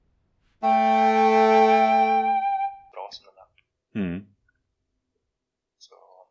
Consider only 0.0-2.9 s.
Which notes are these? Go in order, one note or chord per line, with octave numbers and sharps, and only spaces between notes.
A3 G5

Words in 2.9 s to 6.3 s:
bra som den är. Mm. Så,